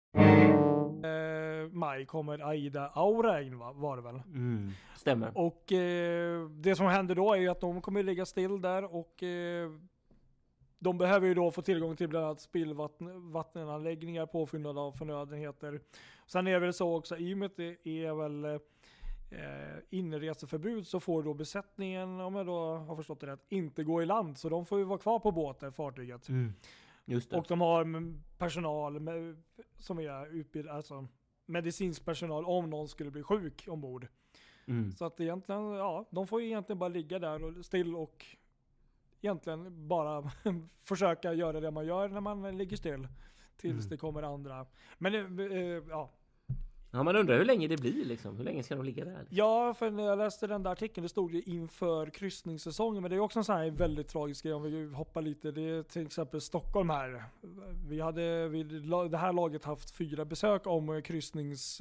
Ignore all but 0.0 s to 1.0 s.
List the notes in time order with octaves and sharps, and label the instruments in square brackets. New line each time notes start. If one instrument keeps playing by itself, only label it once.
[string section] G#2 D#3 F#3 [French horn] D3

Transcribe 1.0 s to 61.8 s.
maj kommer Aida Aura in va, var det väl? Mm. Stämmer. Och eh, det som händer då är ju att de kommer ligga still där och eh, de behöver ju då få tillgång till bland annat spillvattenanläggningar, påfyllnad av förnödenheter. Sen är det väl så också, i och med att det är väl eh, inreseförbud så får då besättningen, om jag då har förstått det rätt, inte gå i land. Så de får ju vara kvar på båten, fartyget. Mm. Och de har personal med, som är utbildad, alltså medicinsk personal om någon skulle bli sjuk ombord. Mm. Så att egentligen, ja, de får ju egentligen bara ligga där och still och egentligen bara försöka göra det man gör när man ligger still. Tills Mm. det kommer andra. Men eh, eh, ja, Ja, man undrar hur länge det blir liksom. Hur länge ska de ligga där? Ja, för när jag läste den där artikeln, det stod ju inför kryssningssäsongen. Men det är också en sån här väldigt tragisk grej om vi hoppar lite. Det är till exempel Stockholm här. Vi hade vid det här laget haft fyra besök om kryssnings...